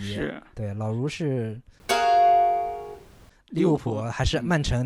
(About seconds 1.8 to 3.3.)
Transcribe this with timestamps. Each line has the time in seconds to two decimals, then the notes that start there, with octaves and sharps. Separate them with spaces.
1.89 F#4 G#4 A#4 F5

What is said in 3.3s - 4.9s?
利物浦还是曼城？